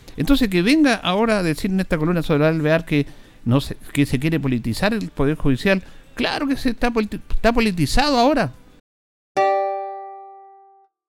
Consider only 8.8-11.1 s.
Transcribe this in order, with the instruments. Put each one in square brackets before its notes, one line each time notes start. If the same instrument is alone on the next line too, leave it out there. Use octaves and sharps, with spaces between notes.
[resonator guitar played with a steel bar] G4 [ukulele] D5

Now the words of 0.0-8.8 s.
Entonces que venga ahora a decir en esta columna sobre Alvear que no se, que se quiere politizar el Poder Judicial, claro que se está, está politizado ahora.